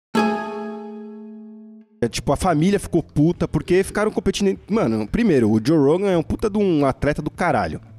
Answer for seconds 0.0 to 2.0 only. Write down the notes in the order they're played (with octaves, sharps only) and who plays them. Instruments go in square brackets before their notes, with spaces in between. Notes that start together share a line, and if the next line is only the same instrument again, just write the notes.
[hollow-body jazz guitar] A3 G#4 G#5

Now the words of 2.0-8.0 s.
É, tipo, a família ficou puta porque ficaram competindo. Mano, primeiro, o Joe Rogan é um puta de um atleta do caralho.